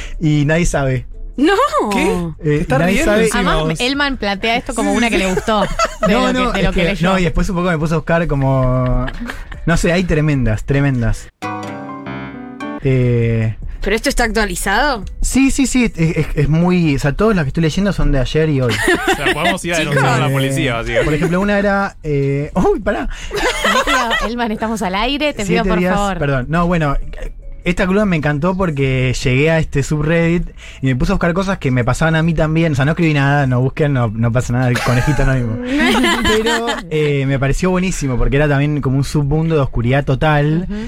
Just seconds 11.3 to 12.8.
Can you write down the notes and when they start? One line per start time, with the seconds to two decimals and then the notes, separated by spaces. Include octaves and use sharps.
11.42 G#2 B4 F#5 C#6 D6
11.63 C#3 G3
11.89 C6
12.06 C2
12.34 B3
12.60 A3 D4 G5 C#6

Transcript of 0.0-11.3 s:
y nadie sabe. No. ¿Qué? Eh, Está nadie riendo sabe- Además. Elman plantea esto como una que le gustó. De lo que, de es lo que que- leyó. no, y después un poco me puse a buscar como. No sé, hay tremendas, tremendas.